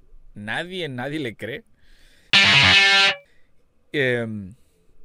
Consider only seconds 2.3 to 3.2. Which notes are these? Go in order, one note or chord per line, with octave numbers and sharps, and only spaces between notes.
G3
G2
C#3
F#2
G3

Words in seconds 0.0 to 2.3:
Nadie, nadie le cree.